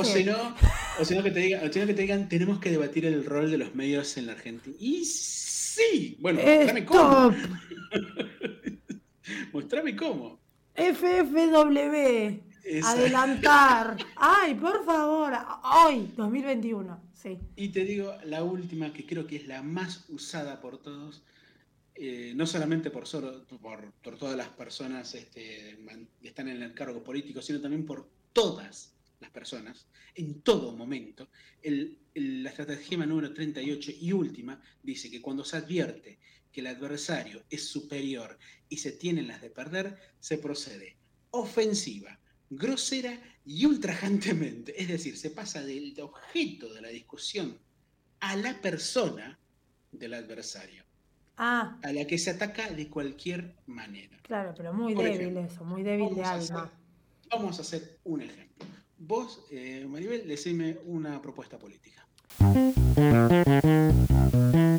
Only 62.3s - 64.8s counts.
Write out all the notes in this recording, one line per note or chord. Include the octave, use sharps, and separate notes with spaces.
G2
C4
B1
D3
A#2
F3
C#3
D#3
B1
C2
B2
E3